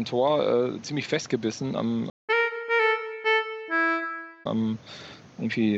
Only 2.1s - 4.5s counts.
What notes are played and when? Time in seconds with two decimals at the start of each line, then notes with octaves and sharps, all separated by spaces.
2.29 A4
2.33 A#4
2.70 A#4
2.80 A4
3.25 A4
3.71 E4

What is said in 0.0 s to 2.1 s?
Tor äh, ziemlich festgebissen am,